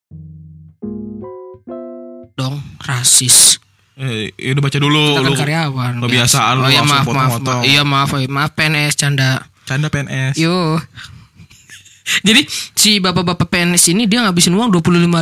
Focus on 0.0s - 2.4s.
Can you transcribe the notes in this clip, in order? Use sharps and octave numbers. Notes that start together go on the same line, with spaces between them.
F2 D#3
C2 G#2 G#3 A#3 F4 G#4
F#4 C5 B5
B3 F4 C5 E5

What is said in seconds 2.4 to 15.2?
dong? Rasis Eh, ya udah baca dulu kita kan lu karyawan Kebiasaan lu oh iya langsung maaf maaf, potong-potong. maaf iya maaf oh, iya, maaf PNS canda. Canda PNS yo. Jadi si bapak-bapak PNS ini dia ngabisin uang dua puluh lima